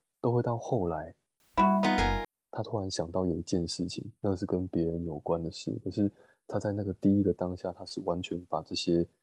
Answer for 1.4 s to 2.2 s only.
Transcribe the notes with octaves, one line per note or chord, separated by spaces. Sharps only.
G3 A#3 E4 F#4
B3 D#4 F4
F#1 G3 A#4 F5 G#5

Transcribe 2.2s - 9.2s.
他突然想到有一件事情，那是跟别人有关的事。可是他在那个第一个当下，他是完全把这些